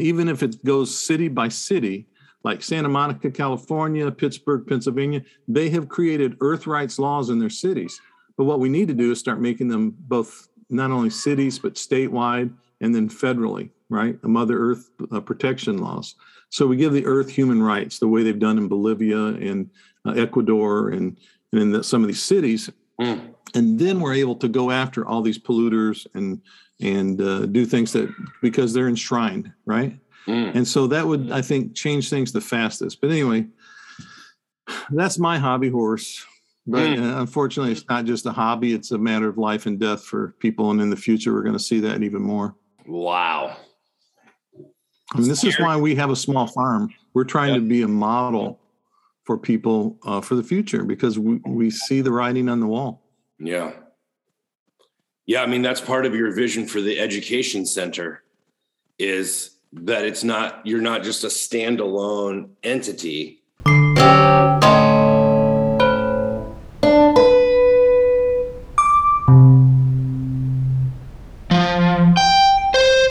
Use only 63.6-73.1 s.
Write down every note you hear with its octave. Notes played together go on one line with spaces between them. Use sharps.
D3 D6 C7
F#3 C#4 G4 C5 E6
A2 C#4 E4 D#5 C6 D#6
C5 C#5 B5
D4
B4
D6
C3
F3
G5
C5